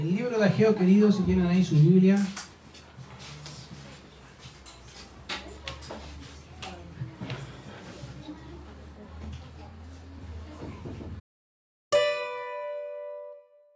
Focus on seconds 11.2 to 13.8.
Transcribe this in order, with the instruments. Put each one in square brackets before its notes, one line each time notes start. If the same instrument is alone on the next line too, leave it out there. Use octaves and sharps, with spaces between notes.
[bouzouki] B4 D5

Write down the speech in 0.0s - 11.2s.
El libro de Ageo, queridos, si tienen ahí su Biblia.